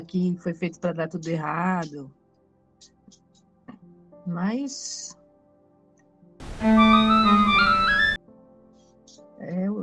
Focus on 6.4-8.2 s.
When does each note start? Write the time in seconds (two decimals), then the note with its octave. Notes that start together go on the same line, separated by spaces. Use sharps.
6.61 A3
6.77 D6
6.93 D#6
7.09 E6
7.24 G#3 D#6
7.46 D6
7.56 G3 F6
7.66 E6
7.88 G#6
7.99 A6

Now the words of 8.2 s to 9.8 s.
é,